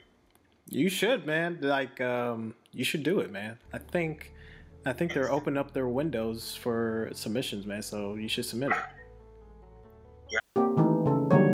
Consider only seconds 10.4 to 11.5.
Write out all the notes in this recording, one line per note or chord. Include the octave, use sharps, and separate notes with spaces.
A#3 C4 G4
D#3 E3 A3 D#4
C#3 A4
D3 D#3 F#3 G3 A#3 C#5